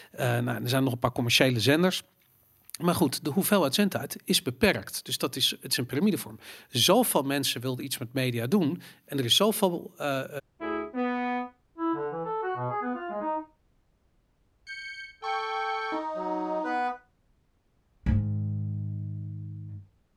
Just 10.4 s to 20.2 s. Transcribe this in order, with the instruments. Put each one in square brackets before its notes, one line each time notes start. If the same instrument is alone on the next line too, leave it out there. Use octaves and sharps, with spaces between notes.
[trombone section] D2 E4 G#4
B3
[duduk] E4
D3
E3
A4
F#4
B2
G#4
B3
F4
G#3
D#4
[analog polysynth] G6 C#7
[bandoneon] A4 [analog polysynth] G5 C#6 G6
[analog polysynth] D#4
[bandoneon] F#3
B3 B4
[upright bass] G#2 D#3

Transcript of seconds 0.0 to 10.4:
nou, er zijn nog een paar commerciële zenders. Maar goed, de hoeveelheid zendtijd is beperkt. Dus dat is, het is een piramidevorm. Zoveel mensen wilden iets met media doen en er is zoveel uh,